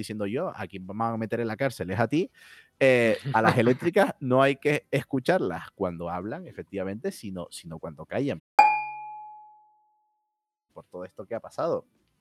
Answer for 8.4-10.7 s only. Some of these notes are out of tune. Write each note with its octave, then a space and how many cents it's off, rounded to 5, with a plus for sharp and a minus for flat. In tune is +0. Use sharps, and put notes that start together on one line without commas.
G#5 +35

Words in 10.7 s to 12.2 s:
por todo esto que ha pasado.